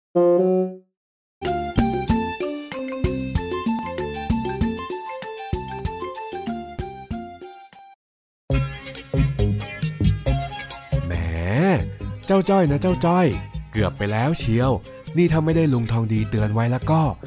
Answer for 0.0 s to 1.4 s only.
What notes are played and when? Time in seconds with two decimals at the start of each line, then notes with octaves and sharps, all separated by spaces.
0.16 F3
0.38 F#3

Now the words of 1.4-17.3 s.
เจ้าจ้อยนะเจ้าจ้อยเกือบไปแล้วเชียวนี่ถ้าไม่ได้ลุงทองดีเตือนไว้แล้วก็